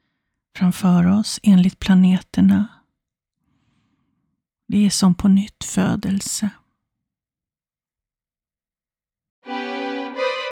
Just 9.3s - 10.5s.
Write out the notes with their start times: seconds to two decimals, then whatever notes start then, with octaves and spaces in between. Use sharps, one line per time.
9.47 B3 C#4 G4 B4
10.16 B4 C5 D5 B5 D#6